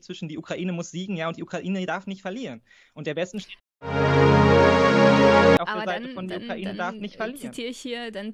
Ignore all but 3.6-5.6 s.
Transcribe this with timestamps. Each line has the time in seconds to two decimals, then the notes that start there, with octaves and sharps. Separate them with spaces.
3.81 F2 C#3 G#3 A#4
4.37 C#5
4.93 C#4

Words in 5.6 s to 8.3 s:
auf Aber der Seite von der Ukraine dann, darf nicht verlieren. Zitiere ich hier, dann